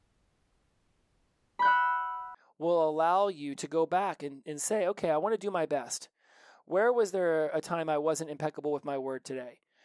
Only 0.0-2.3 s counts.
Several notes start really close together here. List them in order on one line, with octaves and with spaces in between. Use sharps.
B5 G6 F#5 E6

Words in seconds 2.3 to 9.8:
will allow you to go back and, and say, okay, I want to do my best. Where was there a time I wasn't impeccable with my word today?